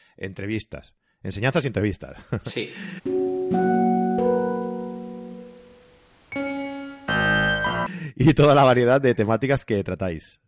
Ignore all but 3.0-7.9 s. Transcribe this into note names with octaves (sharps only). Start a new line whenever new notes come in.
C#4 F#4
F#3 A#3 E4 F#4 F#5
A#4 B4
C#4 C#7
G#1 G6
A#1 B5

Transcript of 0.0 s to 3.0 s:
entrevistas. Enseñanzas y entrevistas. Sí.